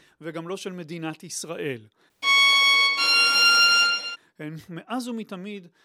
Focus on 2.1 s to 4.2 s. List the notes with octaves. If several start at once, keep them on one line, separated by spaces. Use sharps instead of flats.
C#6
F6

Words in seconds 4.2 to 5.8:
כן? מאז ומתמיד